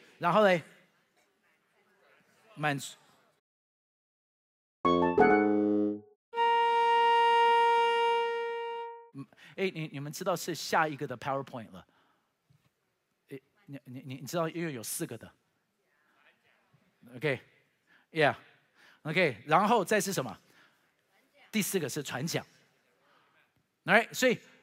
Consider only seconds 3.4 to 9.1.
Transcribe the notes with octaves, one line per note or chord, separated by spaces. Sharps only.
F2 C#6
A5
E1 G#4 A4 F#5
G#2 F#5
A#4 A#5